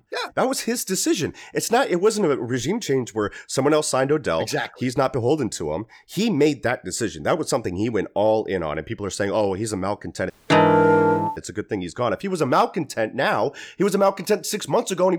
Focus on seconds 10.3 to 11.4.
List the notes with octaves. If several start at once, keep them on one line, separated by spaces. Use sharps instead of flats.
G#2 E3 D4 A#4 B4 A5